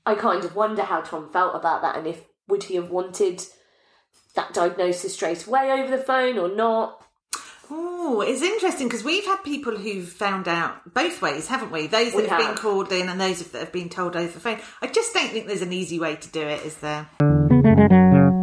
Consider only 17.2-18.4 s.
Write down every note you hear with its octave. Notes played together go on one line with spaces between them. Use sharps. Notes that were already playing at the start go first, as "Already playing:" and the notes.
Already playing: D3
E2
C#3 B3
A3
F#2
G#3
F#2 F#3
C#3